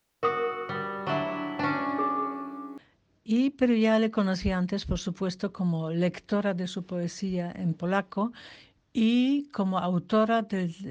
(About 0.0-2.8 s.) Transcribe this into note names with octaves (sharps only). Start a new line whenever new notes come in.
F#4 A#4 D#6
G3
F#3 D4 E4
C#4 D4 G#5
G#4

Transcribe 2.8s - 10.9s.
Y, pero ya le conocí antes, por supuesto, como lectora de su poesía en polaco y como autora del